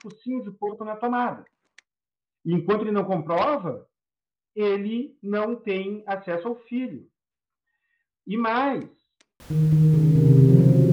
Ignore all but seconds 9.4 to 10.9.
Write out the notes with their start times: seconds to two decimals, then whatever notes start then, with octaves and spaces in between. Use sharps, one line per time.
9.50 D#3
9.72 D#3
9.93 C#3
10.15 C3
10.26 C3
10.37 C#3
10.49 F3
10.59 F#3